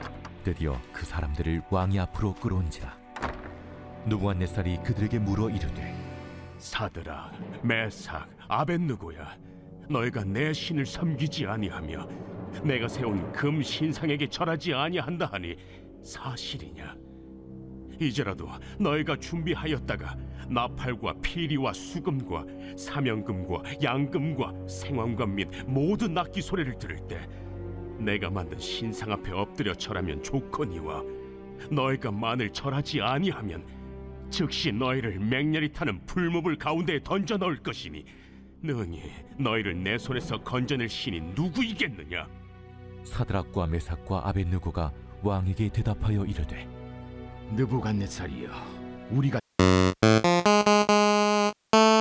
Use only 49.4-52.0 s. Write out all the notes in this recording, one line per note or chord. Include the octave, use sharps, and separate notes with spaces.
F#2
A2
F3
G#3
G#3
G#3
A3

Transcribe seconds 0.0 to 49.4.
드디어 그 사람들을 왕이 앞으로 끌어온지라 누부갓네살이 그들에게 물어 이르되 사드라, 메삭, 아벤누고야, 너희가 내 신을 섬기지 아니하며 내가 세운 금 신상에게 절하지 아니한다 하니 사실이냐? 이제라도 너희가 준비하였다가 나팔과 피리와 수금과 사명금과 양금과 생황금 및 모든 악기 소리를 들을 때 내가 만든 신상 앞에 엎드려 절하면 좋거니와 너희가 만일 절하지 아니하면 즉시 너희를 맹렬히 타는 풀무불 가운데에 던져 넣을 것이니 능히 너희를 내 손에서 건져낼 신이 누구이겠느냐? 사드락과 메삭과 아벤누고가 왕에게 대답하여 이르되 느부갓네살이여 우리가